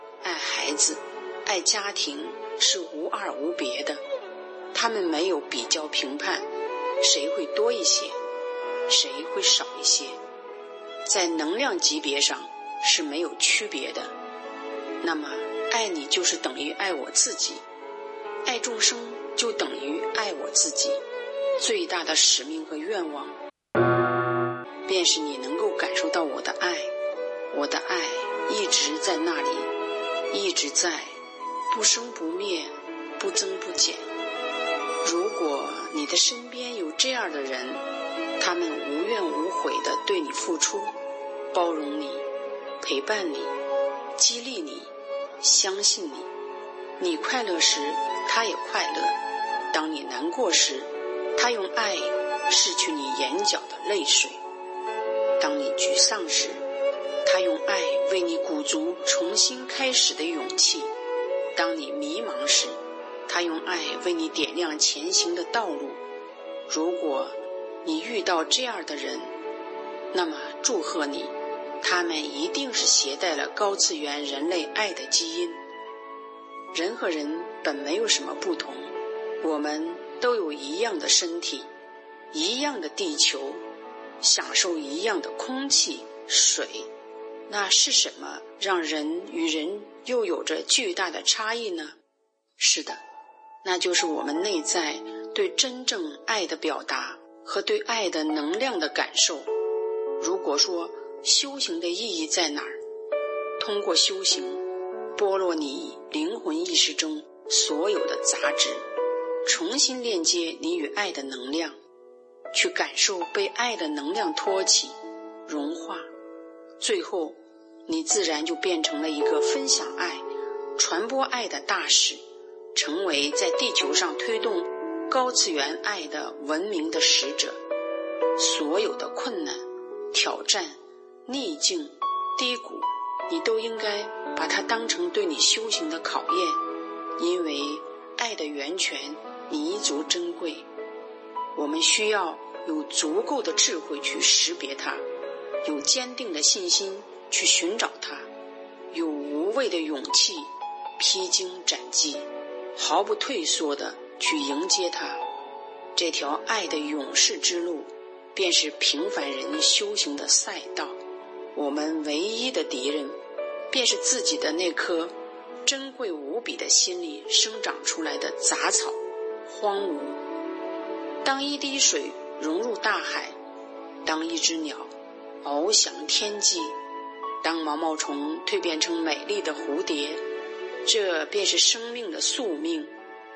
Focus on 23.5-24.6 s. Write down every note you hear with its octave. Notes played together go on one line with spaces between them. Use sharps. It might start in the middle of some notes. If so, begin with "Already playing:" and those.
B2 F4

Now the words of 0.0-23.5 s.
爱孩子、爱家庭，是无二无别的。他们没有比较评判，谁会多一些，谁会少一些，在能量级别上是没有区别的。那么，爱你就是等于爱我自己。爱众生就等于爱我自己，最大的使命和愿望，